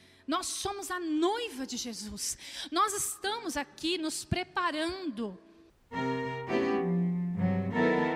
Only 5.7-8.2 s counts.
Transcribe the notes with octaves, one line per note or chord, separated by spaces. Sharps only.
C3 A#4
A3 B3 C#4 E4 F#4 G4
F3
G2 C3 F#3
D#3 F#3 B3 E4 A4 A#4